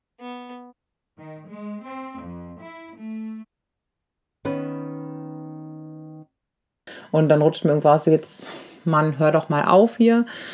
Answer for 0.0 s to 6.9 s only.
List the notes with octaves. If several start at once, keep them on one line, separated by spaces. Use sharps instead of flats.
B3
D#3
G#3
C4
F2
E4
A3
D#3 B3 C#4 B4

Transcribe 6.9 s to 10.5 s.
und dann rutscht mir irgendwas. Jetzt, Mann, hör doch mal auf hier.